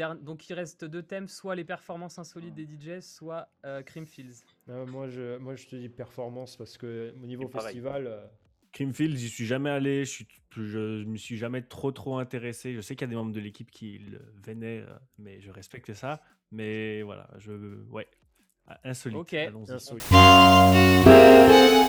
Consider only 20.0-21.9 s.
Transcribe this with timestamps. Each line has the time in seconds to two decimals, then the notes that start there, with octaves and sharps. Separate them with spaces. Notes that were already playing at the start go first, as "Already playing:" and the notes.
20.11 F#2 F5 C6
20.73 F#4
21.06 A#3 C4 G4 G#4 E5
21.48 G#4 A4 F#5 G#5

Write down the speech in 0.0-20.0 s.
donc il reste deux thèmes, soit les performances insolites des DJ, soit euh, Creamfields. Ah, moi, je, moi, je te dis performance parce que au niveau festival, Creamfield, j'y suis jamais allé, je, suis, je me suis jamais trop trop intéressé. Je sais qu'il y a des membres de l'équipe qui le vénèrent, mais je respecte ça. Mais voilà, je. Ouais. Insolite. Ok. allons-y. On Insolite.